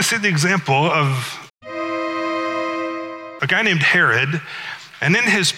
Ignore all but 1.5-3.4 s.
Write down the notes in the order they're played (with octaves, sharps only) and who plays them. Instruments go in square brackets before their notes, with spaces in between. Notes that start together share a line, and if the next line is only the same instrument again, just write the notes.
[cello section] E4 C5 D#5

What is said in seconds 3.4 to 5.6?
a guy named Herod, and in his